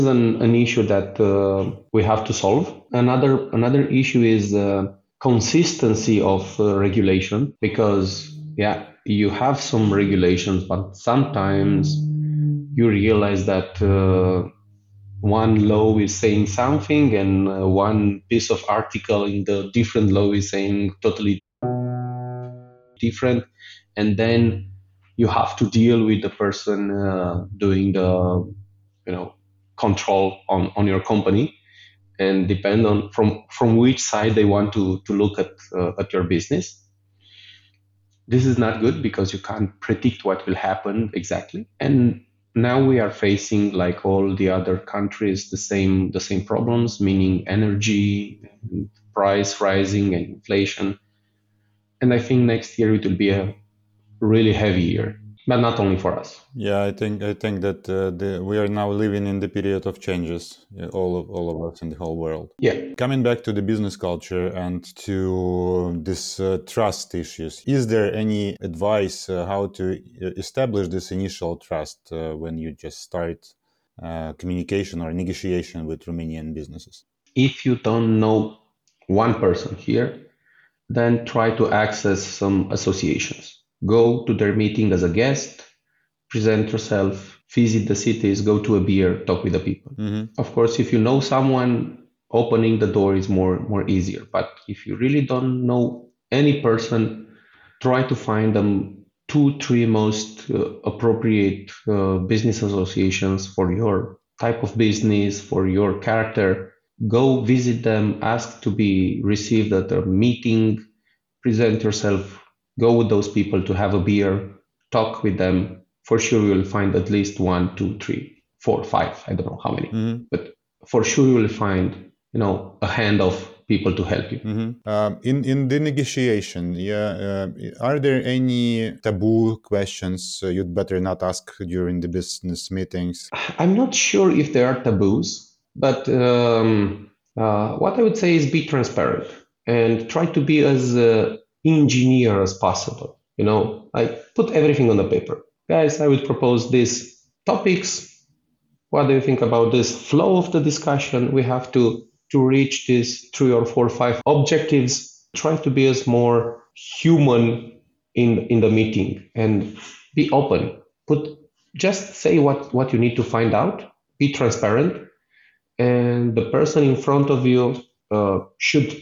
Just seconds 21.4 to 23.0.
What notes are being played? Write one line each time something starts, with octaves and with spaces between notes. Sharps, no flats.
B2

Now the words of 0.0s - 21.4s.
an, an issue that uh, we have to solve. Another another issue is uh, consistency of uh, regulation because yeah, you have some regulations, but sometimes you realize that uh, one law is saying something and uh, one piece of article in the different law is saying totally